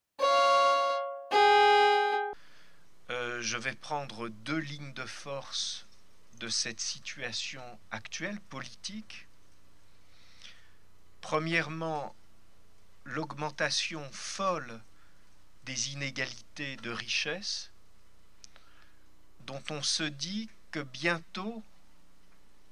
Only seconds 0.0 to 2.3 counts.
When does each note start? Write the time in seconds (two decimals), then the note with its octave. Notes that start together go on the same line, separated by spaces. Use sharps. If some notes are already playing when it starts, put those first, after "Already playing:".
0.20 C#5 F5
1.31 G#4 G5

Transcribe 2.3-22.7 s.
Euh, je vais prendre deux lignes de force de cette situation actuelle politique. Premièrement, l'augmentation folle des inégalités de richesse, dont on se dit que bientôt,